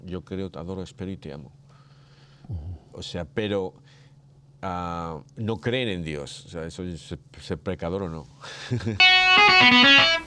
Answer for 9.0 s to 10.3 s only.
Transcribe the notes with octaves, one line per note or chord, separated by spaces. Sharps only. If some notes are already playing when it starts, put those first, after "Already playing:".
Already playing: F#4
G#4
F#4
B3
B3
C#4
E4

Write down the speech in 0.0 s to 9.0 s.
Yo creo, te adoro, espero y te amo. O sea, pero ah, no creen en Dios. O sea, eso es ser pecador o no.